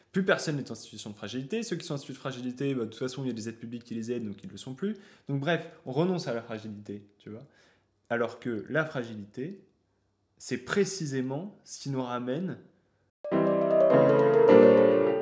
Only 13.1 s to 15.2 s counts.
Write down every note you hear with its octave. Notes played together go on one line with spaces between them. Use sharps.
D5
E3 G3 C4 D#5
D5
E5
D#5
C#5
C#3 E3 A3 C4 B4
A4
A4
A#4
A#2 G3 A#3 D4 C5
C#5
A4
A4
G4